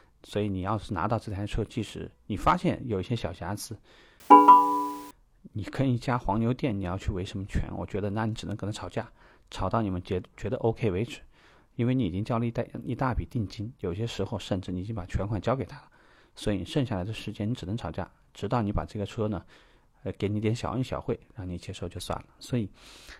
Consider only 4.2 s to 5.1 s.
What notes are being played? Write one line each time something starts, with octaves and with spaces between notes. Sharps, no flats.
D4 G#4 B4 G#5 B5
B5 D6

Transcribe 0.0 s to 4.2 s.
所以你要是拿到这台车，即使你发现有一些小瑕疵，